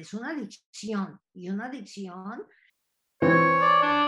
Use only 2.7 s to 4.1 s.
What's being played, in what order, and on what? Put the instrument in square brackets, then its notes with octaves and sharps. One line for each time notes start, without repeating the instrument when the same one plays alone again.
[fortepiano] E3 C4 [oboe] C#5
[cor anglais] D5
D4